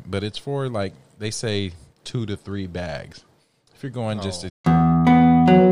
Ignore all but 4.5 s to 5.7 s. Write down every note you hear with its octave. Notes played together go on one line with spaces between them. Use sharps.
E2
B3
F#3